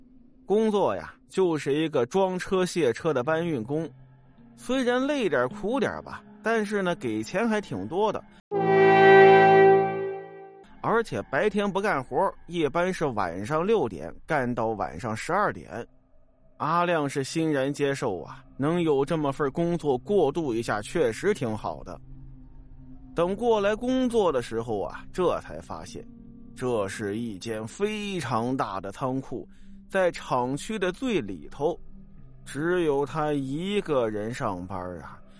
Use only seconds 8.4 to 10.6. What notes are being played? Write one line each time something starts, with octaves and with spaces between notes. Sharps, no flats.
A2 E3 G4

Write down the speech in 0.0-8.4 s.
工作呀，就是一个装车卸车的搬运工，虽然累点苦点吧，但是呢，给钱还挺多的。